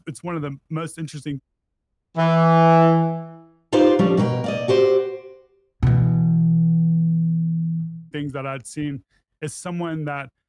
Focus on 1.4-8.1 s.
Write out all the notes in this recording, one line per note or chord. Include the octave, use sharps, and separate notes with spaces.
E3
D#4 F4 G4 B4 C5 F5
D3 F3 G3 C#4
B2 A#4 C#5 G5
A#3 D5 D#5
F#4 G4 C5
B2 E3